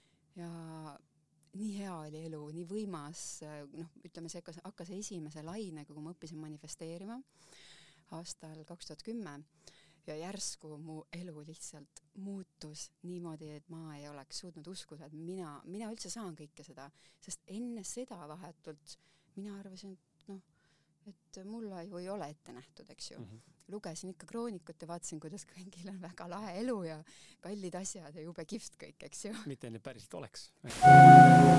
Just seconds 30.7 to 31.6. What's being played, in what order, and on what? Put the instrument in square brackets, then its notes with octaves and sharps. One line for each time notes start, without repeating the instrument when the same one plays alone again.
[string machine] E2 C#3 F3 [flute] F#5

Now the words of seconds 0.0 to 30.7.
Ja nii hea oli elu, nii võimas, noh, ütleme, see hakkas, hakkas esimese lainega, kui ma õppisin manifesteerima aastal kaks tuhat kümme. Ja järsku mu elu lihtsalt muutus niimoodi, et ma ei oleks suutnud uskuda, et mina, mina üldse saan kõike seda, sest enne seda vahetult mina arvasin, et noh, et mulle ju ei ole ette nähtud, eks ju mm. -hmm. lugesin ikka kroonikut ja vaatasin, kuidas kõigil on väga lahe elu ja kallid asjad ja jube kihvt kõik, eks ju. mitte nii päriselt oleks,